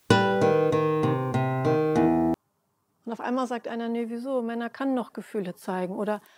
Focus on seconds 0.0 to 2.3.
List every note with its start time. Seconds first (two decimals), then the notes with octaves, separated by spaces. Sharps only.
0.10 G3 B4
0.41 D#3
0.72 D#3
1.03 C3
1.34 C3
1.65 D#3
1.96 E2